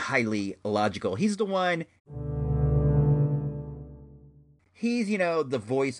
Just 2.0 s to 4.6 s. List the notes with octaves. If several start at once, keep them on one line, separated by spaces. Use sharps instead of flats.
C#2 B2 D3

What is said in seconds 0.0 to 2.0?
highly logical. He's the one